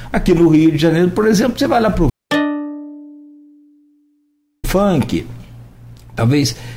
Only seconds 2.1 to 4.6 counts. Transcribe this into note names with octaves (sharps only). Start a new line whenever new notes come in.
D4 D#5